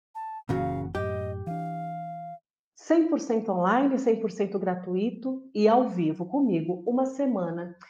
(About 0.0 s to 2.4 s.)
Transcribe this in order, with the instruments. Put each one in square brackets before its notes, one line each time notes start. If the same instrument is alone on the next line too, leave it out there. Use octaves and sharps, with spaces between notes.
[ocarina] A5
[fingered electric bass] F#1 E3 A#3 [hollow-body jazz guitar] A#2 C#3 F#4 [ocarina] F5
[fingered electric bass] F#2 A2 [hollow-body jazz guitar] G4 [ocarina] D#5
[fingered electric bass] E3 D4 [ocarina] F5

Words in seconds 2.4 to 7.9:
100% online, 100% gratuito e ao vivo comigo, uma semana.